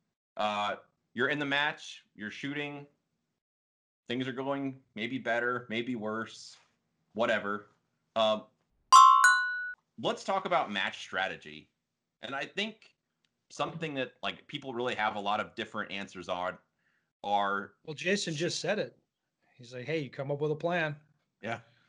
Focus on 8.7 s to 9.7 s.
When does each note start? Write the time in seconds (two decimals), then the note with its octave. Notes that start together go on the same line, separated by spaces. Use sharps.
8.92 C6 C#6 E6
9.24 F#6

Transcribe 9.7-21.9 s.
let's talk about match strategy. And I think something that like people really have a lot of different answers on are Well, Jason just said it. He's like, "Hey, you come up with a plan." yeah,